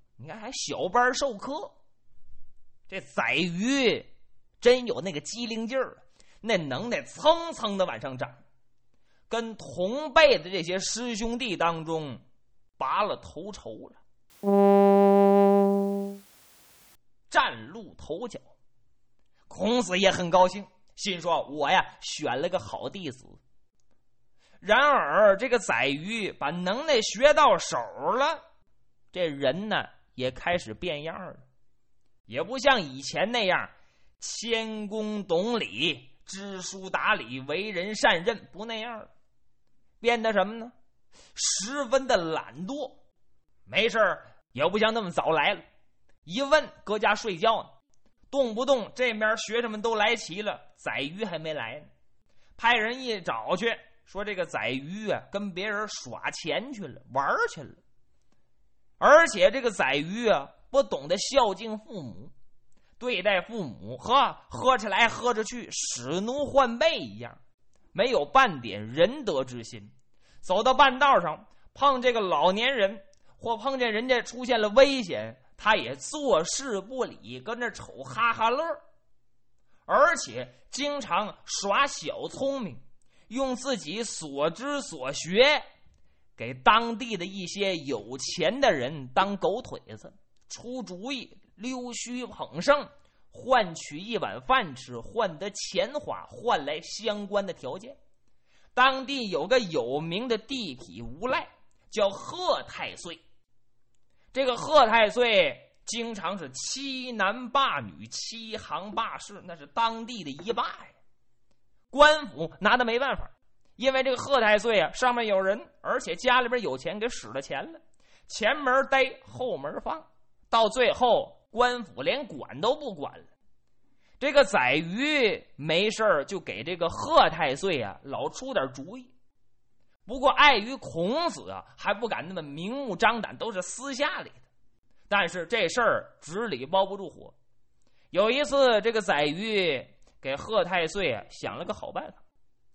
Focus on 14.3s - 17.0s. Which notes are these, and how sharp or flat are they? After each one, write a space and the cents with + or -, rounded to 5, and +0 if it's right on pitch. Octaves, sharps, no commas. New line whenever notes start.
G3 +25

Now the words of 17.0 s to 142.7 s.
崭露头角。孔子也很高兴，心说：“我呀，选了个好弟子。”然而，这个宰鱼把能耐学到手了，这人呢也开始变样了，也不像以前那样。谦恭懂礼，知书达理，为人善任，不那样了，变得什么呢？十分的懒惰，没事也不像那么早来了。一问，搁家睡觉呢，动不动这面学生们都来齐了，宰鱼还没来呢。派人一找去，说这个宰鱼啊，跟别人耍钱去了，玩去了。而且这个宰鱼啊，不懂得孝敬父母。对待父母，呵，喝起来喝着去，使奴换婢一样，没有半点仁德之心。走到半道上，碰这个老年人，或碰见人家出现了危险，他也坐视不理，跟那瞅哈哈乐。而且经常耍小聪明，用自己所知所学，给当地的一些有钱的人当狗腿子，出主意。溜须捧圣，换取一碗饭吃，换得钱花，换来相关的条件。当地有个有名的地痞无赖，叫贺太岁。这个贺太岁经常是欺男霸女、欺行霸市，那是当地的一霸呀。官府拿他没办法，因为这个贺太岁啊，上面有人，而且家里边有钱，给使了钱了，前门逮，后门放，到最后。官府连管都不管了，这个宰鱼没事就给这个贺太岁啊老出点主意。不过碍于孔子啊，还不敢那么明目张胆，都是私下里的。但是这事儿纸里包不住火。有一次，这个宰鱼给贺太岁啊想了个好办法。